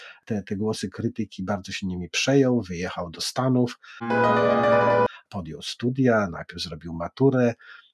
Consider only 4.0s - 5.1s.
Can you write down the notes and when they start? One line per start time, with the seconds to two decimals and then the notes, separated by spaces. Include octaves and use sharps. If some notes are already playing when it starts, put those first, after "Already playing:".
Already playing: A#2
4.10 G#3 B4
4.24 G#3 D#5
4.37 D5
4.45 A#2 D#5
4.63 A#2 D5
4.72 B4
4.81 G#3 D5
4.90 B4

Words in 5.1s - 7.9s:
podjął studia, najpierw zrobił maturę,